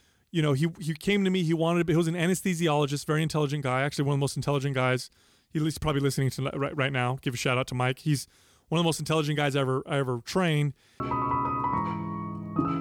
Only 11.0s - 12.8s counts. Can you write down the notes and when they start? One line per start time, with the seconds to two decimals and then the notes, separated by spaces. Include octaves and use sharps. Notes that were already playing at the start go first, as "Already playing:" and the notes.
Already playing: C#2 B2 C#6 E6
11.11 B5 D#6
11.22 C#6
11.31 B5 D#6
11.45 B5 D#6
11.64 B5
11.72 G#2 E3 A#5 C#6
12.56 C#3 E3 D#6
12.65 E6